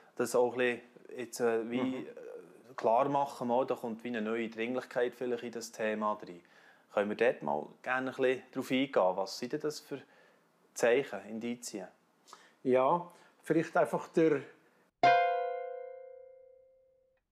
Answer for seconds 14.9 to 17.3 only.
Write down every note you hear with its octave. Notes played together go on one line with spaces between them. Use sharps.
B4 C5 F5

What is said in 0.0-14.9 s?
das auch ein jetzt, äh, wie mhm. klar machen, mal, da kommt wie eine neue Dringlichkeit vielleicht in das Thema rein. Können wir dort mal gerne ein bisschen darauf eingehen? Was sind das für Zeichen, Indizien? Ja, vielleicht einfach der